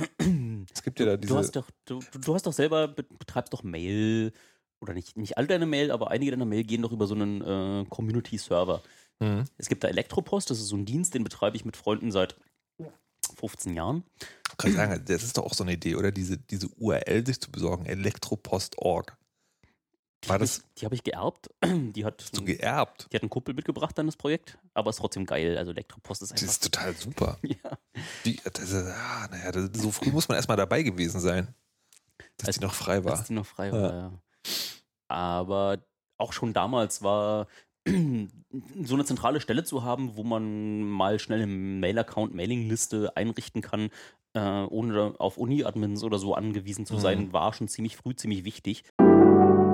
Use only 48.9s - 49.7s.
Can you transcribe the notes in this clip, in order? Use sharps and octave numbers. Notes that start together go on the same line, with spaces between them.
G2 D3 F#3 A3 E4 G4
F#4
F#4